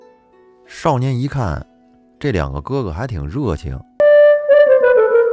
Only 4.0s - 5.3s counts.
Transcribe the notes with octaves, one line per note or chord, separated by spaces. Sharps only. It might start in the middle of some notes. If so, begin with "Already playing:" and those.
Already playing: D5
C#5
D5
C5
B4
A4
A#4